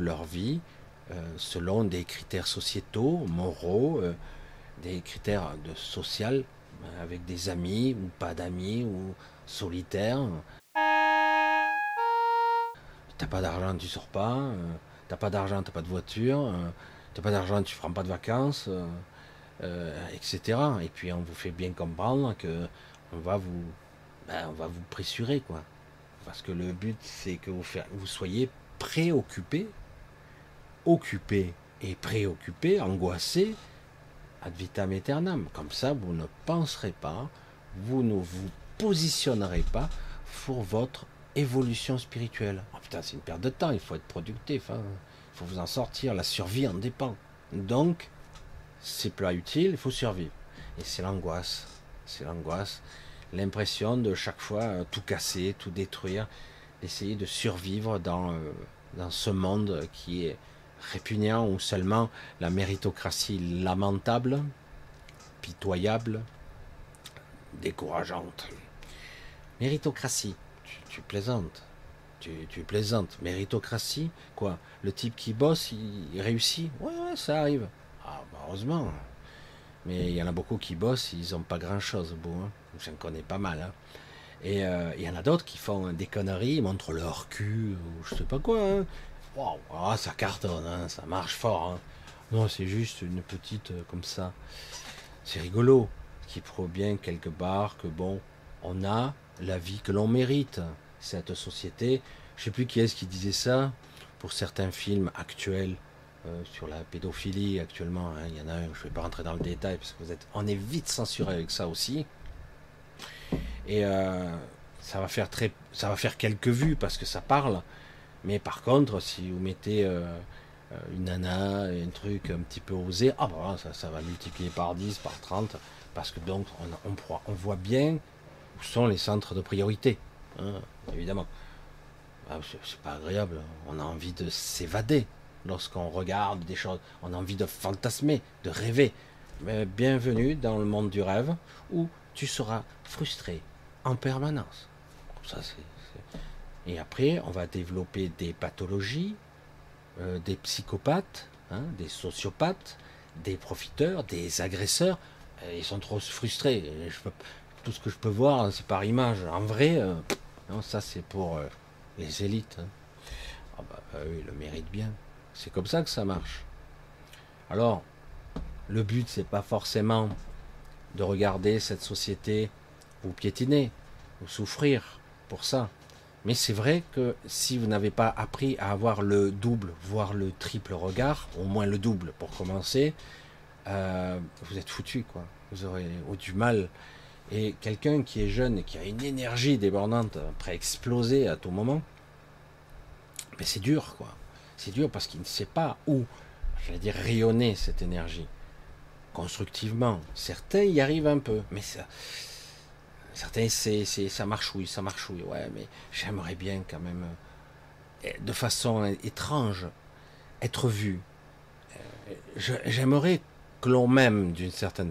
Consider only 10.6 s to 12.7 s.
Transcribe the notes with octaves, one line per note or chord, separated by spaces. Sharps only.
D#4 G#5
A#4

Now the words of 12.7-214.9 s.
T'as pas d'argent, tu sors pas. T'as pas d'argent, t'as pas de voiture. T'as pas d'argent, tu prends pas de vacances. euh, etc. Et puis on vous fait bien comprendre que on va vous, ben, on va vous pressurer, quoi. Parce que le but, c'est que vous, vous soyez préoccupé, occupé et préoccupé, angoissé, ad vitam aeternam. Comme ça, vous ne penserez pas, vous ne vous positionnerez pas pour votre évolution spirituelle. Oh putain, c'est une perte de temps, il faut être productif, hein. il faut vous en sortir, la survie en dépend. Donc, c'est pas utile, il faut survivre. Et c'est l'angoisse, c'est l'angoisse, l'impression de chaque fois euh, tout casser, tout détruire, d'essayer de survivre dans, euh, dans ce monde qui est répugnant où seulement la méritocratie lamentable, pitoyable, décourageante. Méritocratie, tu, plaisantes. Tu, plaisantes. Méritocratie, quoi Le type qui bosse, il, réussit Ouais, ouais, ça arrive. Ah, bah, heureusement. Mais il y en a beaucoup qui bossent, ils n'ont pas grand-chose au bout. Hein. J'en connais pas mal. Hein. Et euh, il y en a d'autres qui font des conneries, montrent leur cul, ou je sais pas quoi. Hein. Wow, ça cartonne, hein, ça marche fort. Hein. Non, c'est juste une petite euh, comme ça. C'est rigolo. Qui prouve bien quelque part que bon, on a la vie que l'on mérite. Cette société, je sais plus qui est-ce qui disait ça, pour certains films actuels euh, sur la pédophilie actuellement, hein, il y en a un, je ne vais pas rentrer dans le détail parce que vous êtes, on est vite censuré avec ça aussi. Et euh, ça va faire très, ça va faire quelques vues parce que ça parle. Mais par contre, si vous mettez euh, une nana, un truc un petit peu osé, ah bah, ça, va multiplier par 10, par 30, parce que donc on, on, on voit bien où sont les centres de priorité, hein, évidemment. Ah, c'est pas agréable, on a envie de s'évader lorsqu'on regarde des choses, on a envie de fantasmer, de rêver. Mais bienvenue dans le monde du rêve où tu seras frustré en permanence. Et après, on va développer des pathologies, euh, des psychopathes, hein, des sociopathes, des profiteurs, des agresseurs. Ils sont trop frustrés. Je peux, tout ce que je peux voir, c'est par image. En vrai, euh, non, ça c'est pour euh, les élites. Hein. Ah bah, bah, eux, ils le méritent bien. C'est comme ça que ça marche. Alors, le but, c'est pas forcément de regarder cette société vous piétiner, ou souffrir pour ça. Mais c'est vrai que si vous n'avez pas appris à avoir le double, voire le triple regard, au moins le double pour commencer, euh, vous êtes foutu, quoi. Vous aurez du mal et quelqu'un qui est jeune et qui a une énergie débordante, prêt à exploser à tout moment, mais c'est dur, quoi. C'est dur parce qu'il ne sait pas où, j'allais dire, rayonner cette énergie. Constructivement. Certains y arrivent un peu, mais ça, certains, c'est, ça marchouille, ça. Ouais, mais j'aimerais bien quand même, euh, de façon étrange, être vu. Euh, j'aimerais que l'on m'aime d'une certaine